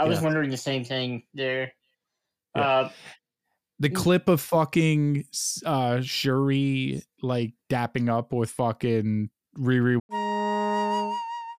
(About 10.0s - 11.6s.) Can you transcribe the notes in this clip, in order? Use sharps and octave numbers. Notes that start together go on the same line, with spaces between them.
G#3 A#5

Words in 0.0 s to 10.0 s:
I was wondering the same thing there. Yeah. Uh, the mm. clip of fucking uh Shuri like dapping up with fucking Riri